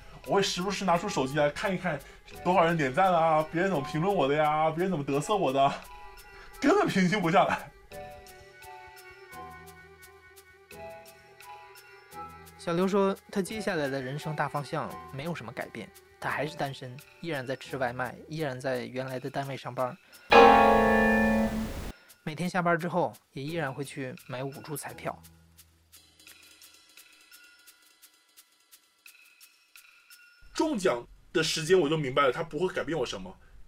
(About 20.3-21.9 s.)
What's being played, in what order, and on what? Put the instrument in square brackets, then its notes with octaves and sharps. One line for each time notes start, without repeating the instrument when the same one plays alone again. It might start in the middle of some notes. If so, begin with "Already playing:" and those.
[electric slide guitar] A3 C#5 G#5 [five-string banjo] A#3 C4 C#4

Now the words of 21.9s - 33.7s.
每天下班之后也依然会去买五注彩票。中奖的时间我就明白了，它不会改变我什么，